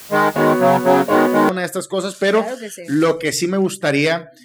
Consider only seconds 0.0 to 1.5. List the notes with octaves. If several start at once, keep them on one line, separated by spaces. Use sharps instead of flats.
D#3 G#3
D#3 G#3 B3 F#4 C#5
C#3 F#3
C#3 F#3
D#3 G#3 B3 F#4 C#5
D#3 G#3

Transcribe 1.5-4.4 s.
una de estas cosas, pero Claro que sí. lo que sí me gustaría,